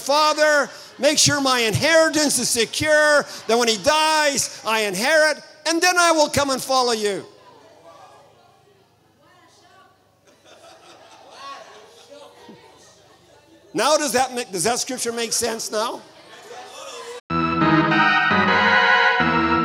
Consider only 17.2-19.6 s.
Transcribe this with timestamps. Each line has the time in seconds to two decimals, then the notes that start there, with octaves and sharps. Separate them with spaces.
17.30 E2 E6
17.61 D#3 E3 G#3 D#4
17.91 F#5 G5 A#5 D#6 E6
18.31 G2 F#3 G#3 D#5 B5
18.48 A#4 C5 F#5 G#5 B5
19.20 E2 A#3 E6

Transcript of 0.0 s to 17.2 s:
father, make sure my inheritance is secure, that when he dies, I inherit, and then I will come and follow you. Now, does that, make, does that scripture make sense now?